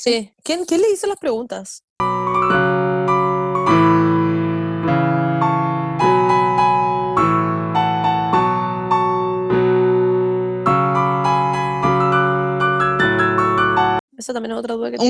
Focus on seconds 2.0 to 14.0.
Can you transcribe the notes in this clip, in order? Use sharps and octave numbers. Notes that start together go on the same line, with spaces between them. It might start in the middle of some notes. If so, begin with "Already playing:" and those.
Already playing: B2 F#3 B5 D6
C#6
D6
E6
C#3 F#3 D6 F#6
B5 D6
C#6
A2 E3 B5 D6
C#3 E3
A5 C#6
B2 F#3 G#5 B5
G#5 B5
G#5 B5
A2 E3 C#6 E6
F#5 A5
F#5 A5
B2 F#3 A5 C#6
A5 C#6
B2 F#3
C#3 F#3 C#6 E6
B5 D6
G#5 B5
G#5 B5
C#3 F#3 B5 D6
E6
D6 F#6
D6 F#6
E6 G#6
A2 F#3 F#6 A6
E6 G#6
C#6 E6
D6 F#6
F#5 A5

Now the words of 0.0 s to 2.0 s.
Sí. ¿Quién, ¿Quién le hizo las preguntas?